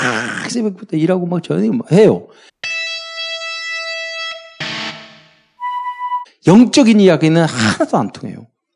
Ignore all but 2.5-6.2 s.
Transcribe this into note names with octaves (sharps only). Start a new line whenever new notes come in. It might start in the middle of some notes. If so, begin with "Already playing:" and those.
E5
D#3 A3
B5
B5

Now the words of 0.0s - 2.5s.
새벽부터 일하고 막 저녁 해요.